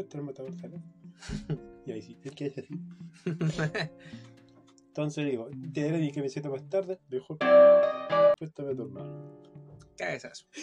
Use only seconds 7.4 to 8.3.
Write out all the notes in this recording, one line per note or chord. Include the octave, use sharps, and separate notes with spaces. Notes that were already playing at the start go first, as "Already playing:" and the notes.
F#3 C4 E4 D5
D#5
E3 G#3 D5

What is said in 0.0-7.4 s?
no está el matador y ahí sí, es que es así. Entonces digo, te daré mi camiseta más tarde, mejor